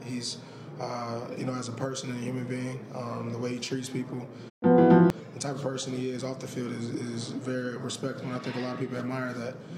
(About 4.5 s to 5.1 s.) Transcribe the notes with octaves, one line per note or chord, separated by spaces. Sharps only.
F3 B3
E3
F3